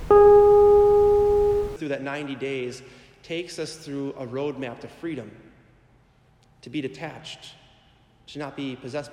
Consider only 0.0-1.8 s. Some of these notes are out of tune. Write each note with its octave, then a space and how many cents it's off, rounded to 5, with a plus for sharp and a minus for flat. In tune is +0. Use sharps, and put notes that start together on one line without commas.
G#4 -15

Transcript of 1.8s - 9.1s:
through that 90 days, takes us through a roadmap to freedom, to be detached, to not be possessed